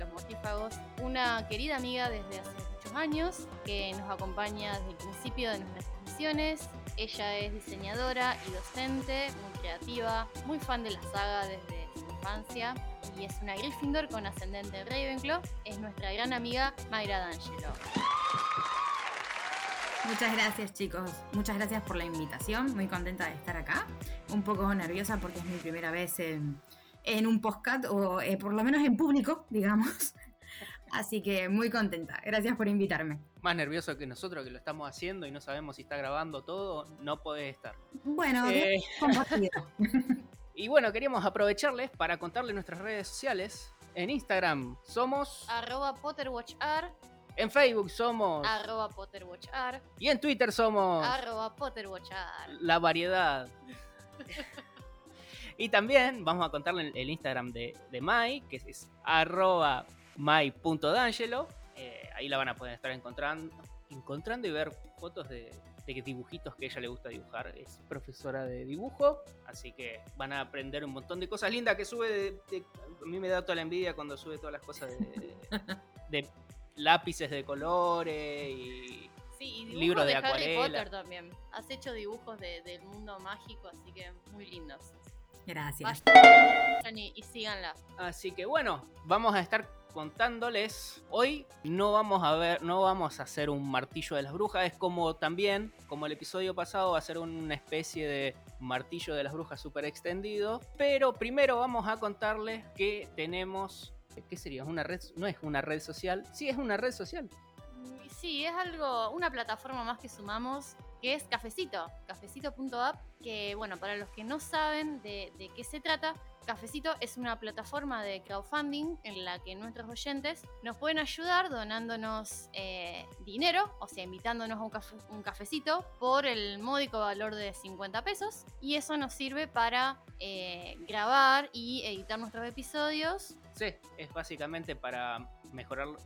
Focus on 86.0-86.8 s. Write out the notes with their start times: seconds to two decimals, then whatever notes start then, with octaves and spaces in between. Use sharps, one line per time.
86.07 E5
86.15 F#5
86.23 F5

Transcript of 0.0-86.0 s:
los mortífagos una querida amiga desde hace muchos años que nos acompaña desde el principio de nuestras Ella es diseñadora y docente, muy creativa, muy fan de la saga desde su infancia. Y es una Gryffindor con ascendente Ravenclaw. Es nuestra gran amiga Mayra D'Angelo. Muchas gracias chicos, muchas gracias por la invitación, muy contenta de estar acá, un poco nerviosa porque es mi primera vez en, un podcast o eh, por lo menos en público, digamos, así que muy contenta, gracias por invitarme. Más nervioso que nosotros que lo estamos haciendo y no sabemos si está grabando todo, no podés estar. Bueno, eh... Y bueno, queríamos aprovecharles para contarles nuestras redes sociales. En Instagram somos... Arroba PotterWatchR. En Facebook somos... Arroba PotterWatchR. Y en Twitter somos... Arroba PotterWatchR. La variedad. y también vamos a contarle el Instagram de, de Mai, que es arroba mai.d'angelo. Eh, ahí la van a poder estar encontrando, encontrando y ver fotos de, de dibujitos que ella le gusta dibujar. Es profesora de dibujo, así que van a aprender un montón de cosas lindas que sube. a mí me da toda la envidia cuando sube todas las cosas de, lápices de colores y Sí, y libros de, Harry Potter también. Has hecho dibujos del mundo mágico, así que muy lindos. Gracias.